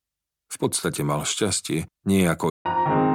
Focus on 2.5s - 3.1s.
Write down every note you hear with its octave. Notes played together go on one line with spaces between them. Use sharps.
F2 A#5
D#3 G#3 C4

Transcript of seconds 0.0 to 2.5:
V podstate mal šťastie, nie ako